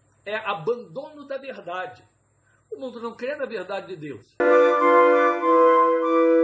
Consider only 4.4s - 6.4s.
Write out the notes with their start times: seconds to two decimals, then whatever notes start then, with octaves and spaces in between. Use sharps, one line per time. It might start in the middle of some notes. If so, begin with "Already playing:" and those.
Already playing: D4 F4 B4
4.50 D6
4.80 D4 F4 B4 C6
5.10 D6
5.41 E4 B4 C6
6.01 E4 B4 D6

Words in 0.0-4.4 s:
é abandono da verdade. O mundo não crê na verdade de Deus.